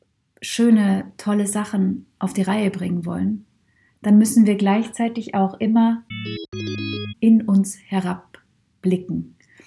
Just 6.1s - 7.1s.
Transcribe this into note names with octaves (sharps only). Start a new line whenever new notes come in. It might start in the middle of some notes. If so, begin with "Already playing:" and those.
Already playing: A2 F#3 A3
E4 G#4
G#2 G#3 F#4
E4
D4 F#4
C#4 E4
G#4